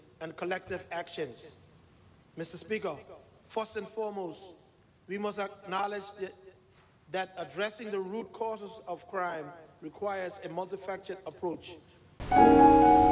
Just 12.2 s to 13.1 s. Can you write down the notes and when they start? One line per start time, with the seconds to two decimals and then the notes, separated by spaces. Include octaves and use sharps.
12.31 F#5
12.36 D#3 A#3 C#4 G#5
12.59 G#5
12.82 F#5